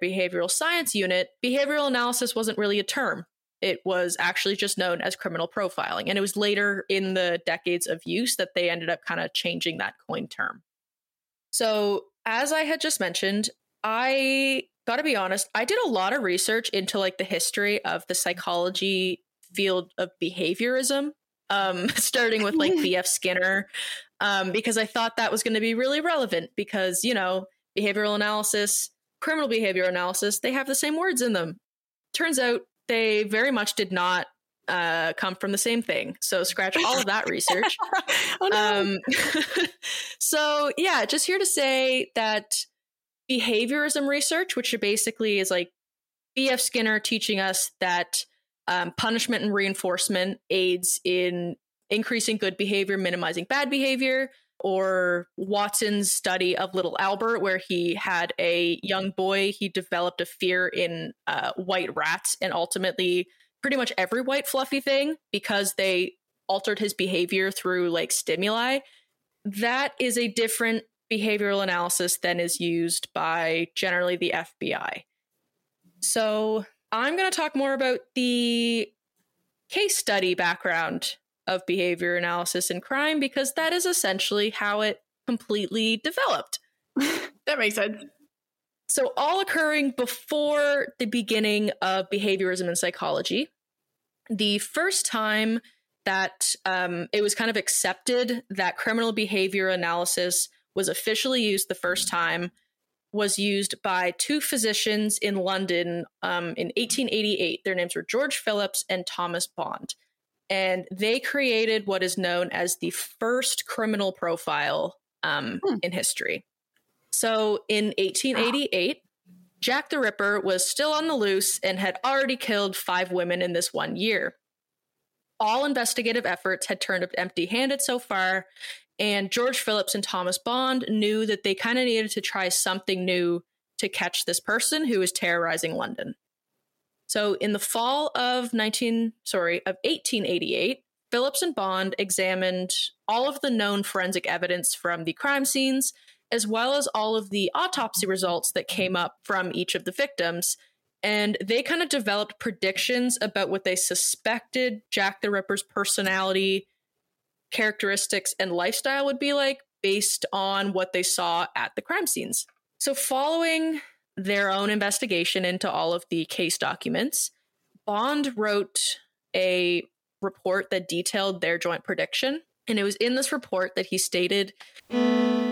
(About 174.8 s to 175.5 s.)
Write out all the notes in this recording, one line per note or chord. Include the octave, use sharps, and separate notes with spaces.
A3 B3